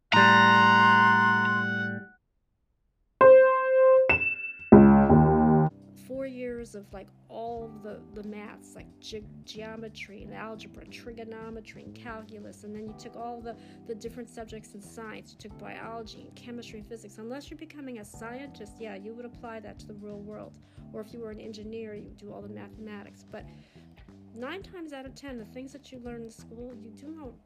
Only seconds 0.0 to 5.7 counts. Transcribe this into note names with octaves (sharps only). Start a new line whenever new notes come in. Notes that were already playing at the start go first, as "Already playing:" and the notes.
A2 G3 F#5 A#5 C6
C5
E7
C#2
D#2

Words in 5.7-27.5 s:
four years of like all the, the maths, like ge- geometry and algebra, trigonometry and calculus, and then you took all the, the different subjects in science. You took biology and chemistry and physics. Unless you're becoming a scientist, yeah, you would apply that to the real world. Or if you were an engineer, you would do all the mathematics. But nine times out of ten, the things that you learn in school, you do not,